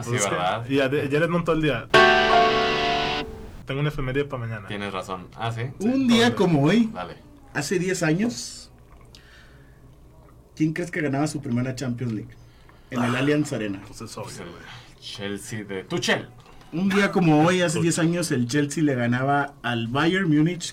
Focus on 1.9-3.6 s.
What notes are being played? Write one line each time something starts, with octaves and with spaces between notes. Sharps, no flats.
D3 A3 B3 F#4 G4 G6
F5 C#6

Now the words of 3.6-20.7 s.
Tengo una efeméride para mañana. Tienes razón. Ah, sí. Un día como hoy, Dale. hace 10 años, ¿quién crees que ganaba su primera Champions League? En el Ah. Allianz Arena. Pues es obvio, güey. Chelsea de Tuchel. Un día como hoy, hace 10 años, el Chelsea le ganaba al Bayern Múnich.